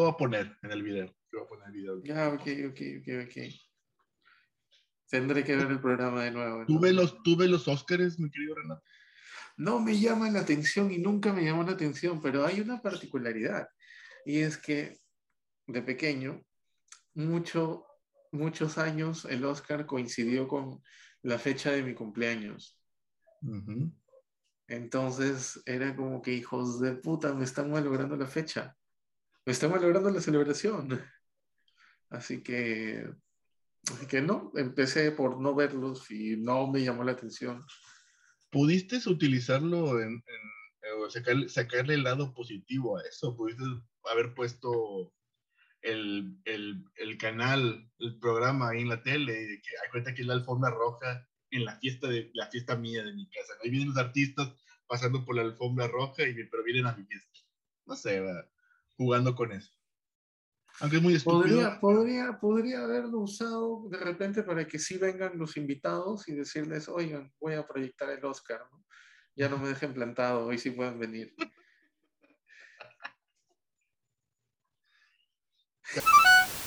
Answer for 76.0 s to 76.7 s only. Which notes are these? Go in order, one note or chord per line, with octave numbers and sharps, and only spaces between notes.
E6
D6
E6
F#5